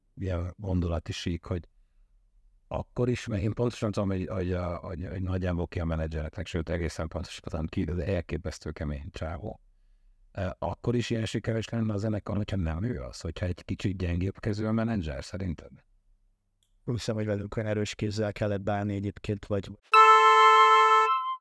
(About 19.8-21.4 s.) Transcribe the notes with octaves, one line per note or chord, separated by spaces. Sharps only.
A4 C6 E6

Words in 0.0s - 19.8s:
ilyen gondolati sík, hogy akkor is, mert én pontosan tudom, hogy, hogy, hogy, hogy nagyjából ki a menedzsereknek, sőt egészen pontosan ki, az elképesztő kemény csávó. Akkor is ilyen sikeres lenne a zenekar, hogyha nem ő az, hogyha egy kicsit gyengébb kezű a menedzser, szerinted? Hiszem, hogy velünk olyan erős kézzel kellett bánni egyébként, vagy...